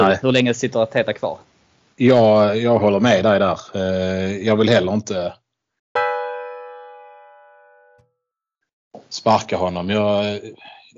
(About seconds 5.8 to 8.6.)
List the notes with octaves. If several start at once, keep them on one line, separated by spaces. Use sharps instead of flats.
B4 D5 G#5 E6 G6 B6